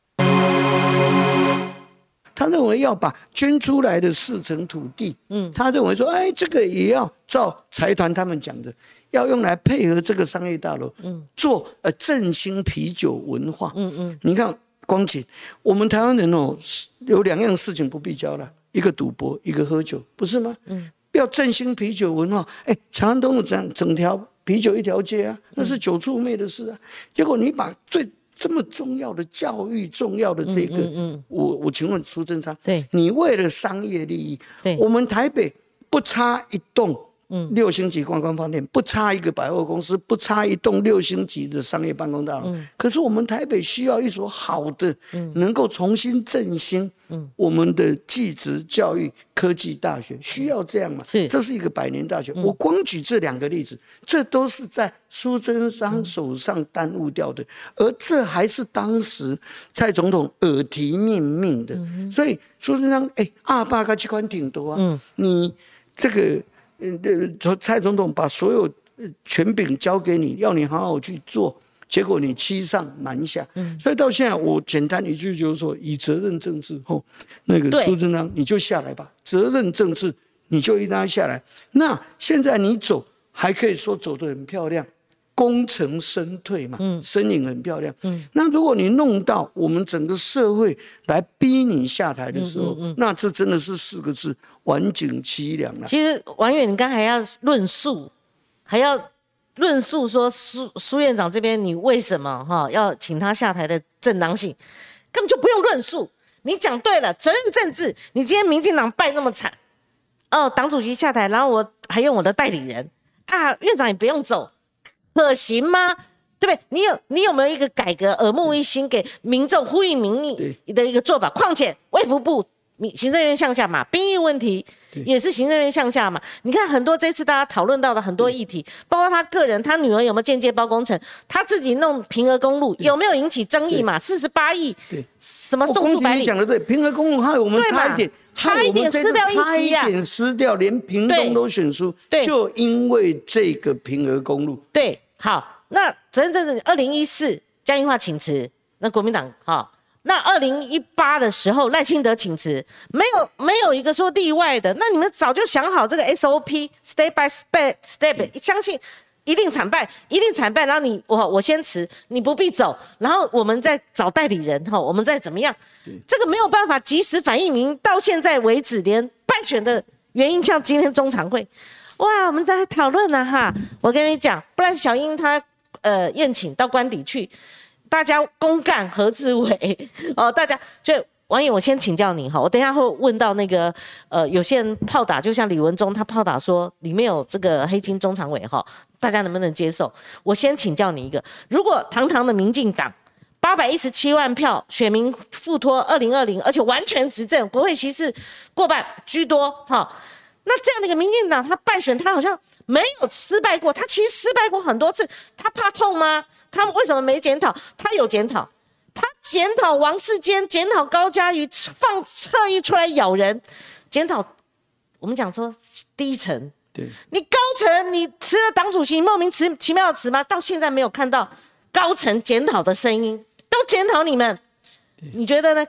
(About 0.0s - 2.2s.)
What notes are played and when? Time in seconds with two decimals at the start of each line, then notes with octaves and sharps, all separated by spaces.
0.19 C#3 F#3 C6 D#7